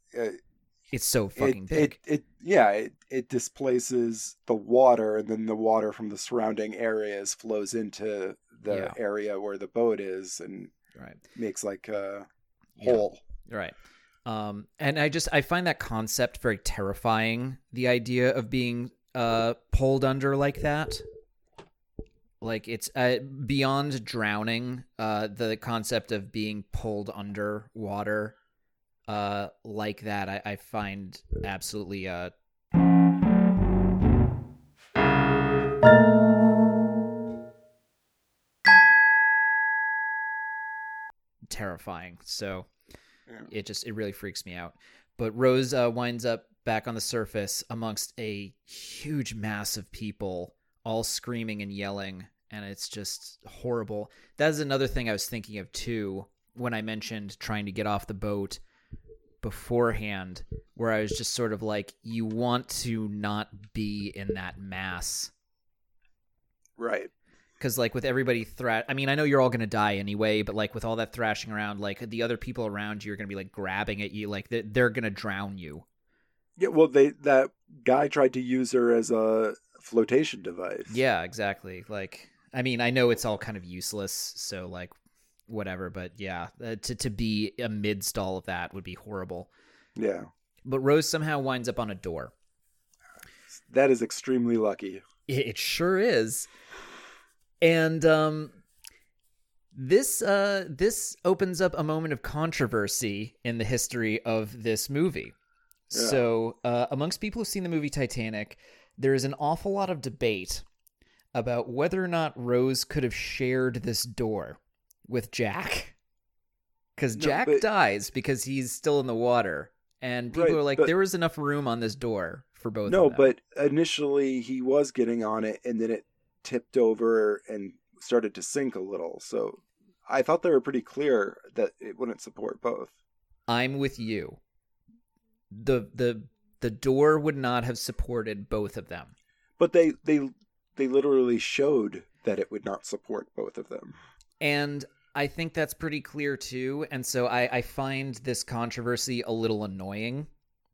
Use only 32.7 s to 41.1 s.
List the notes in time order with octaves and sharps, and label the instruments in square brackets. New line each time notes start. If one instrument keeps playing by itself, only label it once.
[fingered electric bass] F3 C4 C#4
F#3 A3
G1 F#3
F#1 D2 B2
[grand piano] C2 C#3 [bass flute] G#4
[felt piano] A#2 G#4 A4 [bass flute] A3 [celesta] D#5 [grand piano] A#5 F6 A6
[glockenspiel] A5 G#6 B6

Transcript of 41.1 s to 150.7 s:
terrifying. So Yeah. it just it really freaks me out. But Rose uh, winds up back on the surface amongst a huge mass of people, all screaming and yelling, and it's just horrible. That is another thing I was thinking of too when I mentioned trying to get off the boat beforehand, where I was just sort of like, you want to not be in that mass Right. Because like with everybody thrash i mean i know you're all gonna die anyway but like with all that thrashing around like the other people around you are gonna be like grabbing at you like they're, they're gonna drown you Yeah. Well, they that guy tried to use her as a flotation device. yeah exactly like i mean i know it's all kind of useless so like whatever but yeah uh, to, to be amidst all of that would be horrible Yeah. but rose somehow winds up on a door That is extremely lucky. It it sure is. And um this uh this opens up a moment of controversy in the history of this movie. Yeah. So, uh, amongst people who've seen the movie Titanic, there is an awful lot of debate about whether or not Rose could have shared this door with Jack. because No, Jack but- dies because he's still in the water, and people Right, are like, but- there was enough room on this door for both. no, of them. but initially he was getting on it, and then it tipped over and started to sink a little. So I thought they were pretty clear that it wouldn't support both. I'm with you. the the The door would not have supported both of them. But they they they literally showed that it would not support both of them. And I think that's pretty clear too. And so I, I find this controversy a little annoying.